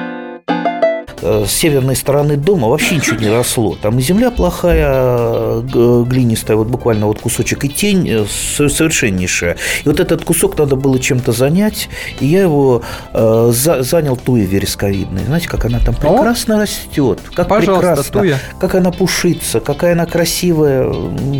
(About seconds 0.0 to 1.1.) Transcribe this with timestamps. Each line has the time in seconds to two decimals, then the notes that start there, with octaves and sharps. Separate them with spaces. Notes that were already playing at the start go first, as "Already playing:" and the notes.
Already playing: F3 B3 D4
0.48 F3 B3 D4 G#5
0.65 F5
0.82 E5